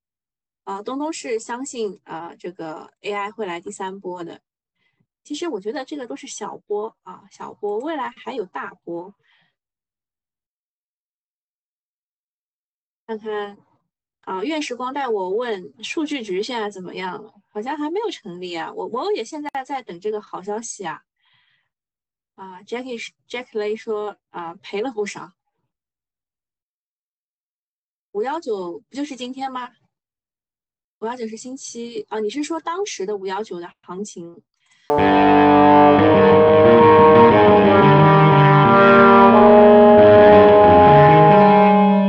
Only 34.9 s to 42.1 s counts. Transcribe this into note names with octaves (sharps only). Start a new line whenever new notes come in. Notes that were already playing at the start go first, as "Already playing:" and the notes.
Already playing: D3
G2
G#2 D#3
G2
G#2
G#2
A#2
G#2
G2
A#2
G#2 G#3
G2
G#2 G3
D3
D#3
D3
A#2
G#3
G#2
G2
G2
G2
F2
D3
D#3
G3